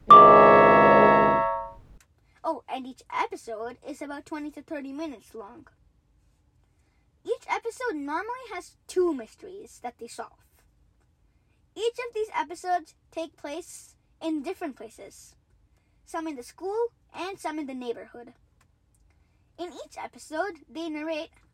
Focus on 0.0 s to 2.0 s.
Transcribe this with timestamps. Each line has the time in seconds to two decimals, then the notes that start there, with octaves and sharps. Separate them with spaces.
0.10 G#1 C#2 G#3 C#5 E5 A#5 D6